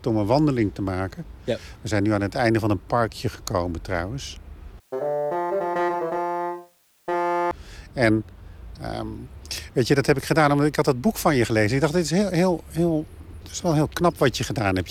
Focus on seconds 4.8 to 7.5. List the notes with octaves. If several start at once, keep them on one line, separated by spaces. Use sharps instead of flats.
C3
D3
F3
G3
F3
F3
F3
E3
F3
F3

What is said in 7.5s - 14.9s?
En ehm, weet je, dat heb ik gedaan omdat ik had dat boek van je gelezen. Ik dacht, dit is heel, heel, heel, het is wel heel knap wat je gedaan hebt.